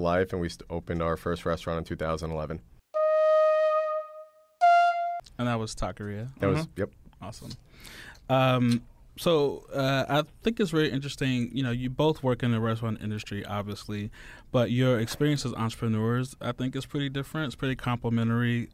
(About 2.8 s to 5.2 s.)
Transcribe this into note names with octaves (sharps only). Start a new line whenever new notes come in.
D#5
F5